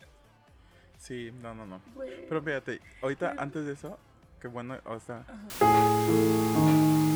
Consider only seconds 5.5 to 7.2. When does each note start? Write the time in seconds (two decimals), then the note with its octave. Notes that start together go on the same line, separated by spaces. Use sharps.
5.61 A2 G#4
6.08 E3 A3
6.55 D#3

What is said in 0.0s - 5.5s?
Sí, no, no, no. Pero fíjate, ahorita antes de eso, que bueno, o sea, Ajá.